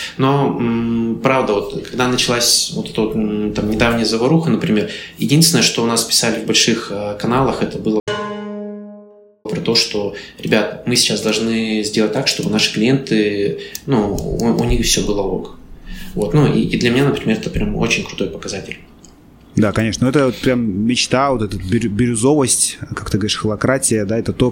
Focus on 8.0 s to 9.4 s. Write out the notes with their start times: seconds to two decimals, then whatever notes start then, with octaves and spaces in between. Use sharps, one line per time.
8.08 G#3